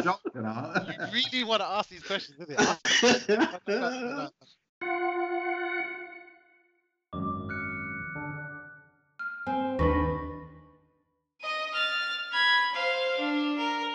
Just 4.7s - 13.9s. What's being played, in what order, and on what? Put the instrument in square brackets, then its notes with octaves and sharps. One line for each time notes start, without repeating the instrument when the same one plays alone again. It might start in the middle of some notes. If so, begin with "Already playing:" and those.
[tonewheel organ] F4 F#5
[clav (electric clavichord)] G#1 F#2 D#5 [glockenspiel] D6
[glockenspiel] F6 F#6 C#7
[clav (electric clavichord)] D3 A4
[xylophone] F6
[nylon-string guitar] C4 [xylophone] G#5
[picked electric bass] D#2 D#3 D4 [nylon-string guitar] B4 [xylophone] C#6 A#6
[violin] D#5 D#7
F6 A6
B5 G#6
C5 F5
D4
A#4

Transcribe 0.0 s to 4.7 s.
You really want to ask these questions, isn't it?